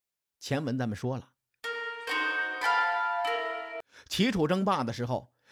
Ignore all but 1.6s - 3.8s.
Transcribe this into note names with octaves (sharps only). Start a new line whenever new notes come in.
A#4
D#4 F#4 C5
F5 G5 A5 B5
E4 A#4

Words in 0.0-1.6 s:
前文咱们说了，